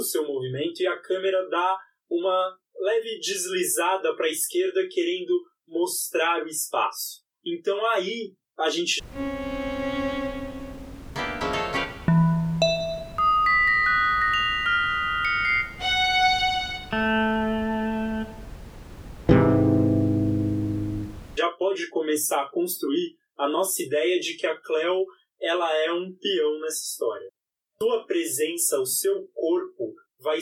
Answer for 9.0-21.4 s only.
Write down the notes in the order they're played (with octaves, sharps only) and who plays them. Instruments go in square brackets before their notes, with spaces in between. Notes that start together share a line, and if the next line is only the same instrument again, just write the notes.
[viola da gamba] C4 C#4
[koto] A#3 B3 D4 E4 G4
F3 G#3 A#3 C#4 E4
A3 A#3 A4 C#5 D#5 F5
A3 C#4 G4 B4 F5
[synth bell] E3
E5
[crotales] D#6
B6
A#6
F#6
A#6
F7
F6
C#7
C7
[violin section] F#5
[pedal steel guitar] A3
[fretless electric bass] G#2 C3 E3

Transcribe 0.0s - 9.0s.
o seu movimento e a câmera dá uma leve deslizada para a esquerda querendo mostrar o espaço. Então aí a gente